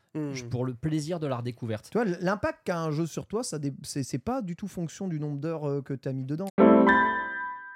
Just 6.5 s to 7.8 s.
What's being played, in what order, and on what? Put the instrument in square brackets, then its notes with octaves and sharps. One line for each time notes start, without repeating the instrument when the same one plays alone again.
[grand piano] G3 A3 C4 E4
B5 G6 A6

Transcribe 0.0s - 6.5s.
Hmm. pour le plaisir de la redécouverte. Tu vois, l'impact qu'a un jeu sur toi, ça dé- c'est pas du tout fonction du nombre d'heures euh, que tu as mis dedans.